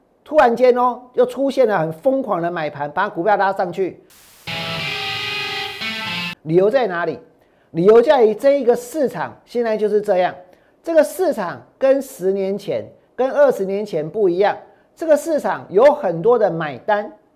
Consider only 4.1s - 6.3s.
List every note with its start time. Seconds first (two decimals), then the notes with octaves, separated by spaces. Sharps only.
4.48 C#2 E3
4.80 G4 G#4
5.81 A3
6.07 F3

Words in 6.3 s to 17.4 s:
理由在哪里？理由在于这一个市场现在就是这样。这个市场跟十年前。跟二十年前不一样，这个市场有很多的买单，